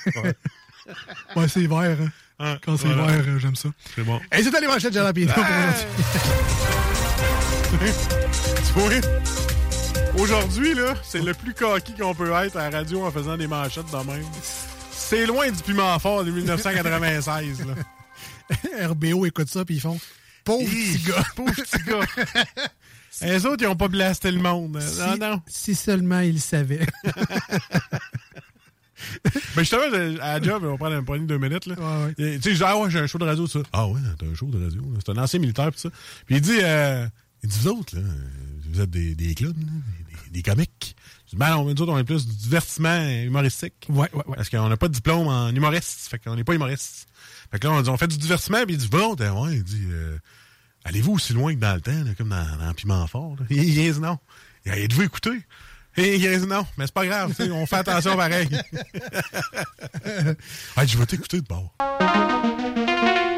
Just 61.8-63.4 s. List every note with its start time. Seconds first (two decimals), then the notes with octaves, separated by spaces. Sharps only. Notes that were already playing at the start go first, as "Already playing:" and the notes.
Already playing: C#4
62.00 F#3 D#4
62.08 F4
62.14 G#3 D#4
62.29 B3 D#4
62.43 A#3
62.58 B3
62.76 A#3
62.87 B3 F4
62.97 F4
63.02 A#3
63.06 F#4
63.16 F4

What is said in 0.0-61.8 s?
Ouais. Ouais, c'est vert, hein? Ah, Quand c'est voilà. vert, euh, j'aime ça. C'est bon. Et c'était les manchettes de Jalapino pour aujourd'hui. Aujourd'hui, là, c'est le plus coquille qu'on peut être à la radio en faisant des manchettes de même. C'est loin du piment fort de 1996, là. RBO écoute ça, puis ils font Pauvre petit gars. Pauvre petit gars. Les autres, ils ont pas blasté le monde. Non, Si- non. Si seulement ils savaient. Mais justement, à la job, on va prendre un point de deux minutes. Là. Tu sais, ah ouais, j'ai un show de radio, ça. Ah ouais, t'as un show de radio. C'est un ancien militaire, pis ça. Puis il dit, euh, il dit, vous autres, là, vous êtes des, des clowns, là, des, des comiques. Je dis, ben non, nous autres, on est plus du divertissement humoristique. Ouais, ouais, ouais. Parce qu'on n'a pas de diplôme en humoriste. Fait qu'on n'est pas humoriste. Fait que là, on, dit, on fait du divertissement, puis il dit, vous autres, euh, ouais, il dit, euh, allez-vous aussi loin que dans le temps, là, comme dans, dans Piment Fort? là? Il dit, non. Et, Êtes-vous écouté? Et il dit non, mais c'est pas grave, on fait attention pareil. hey, je vais t'écouter de bord.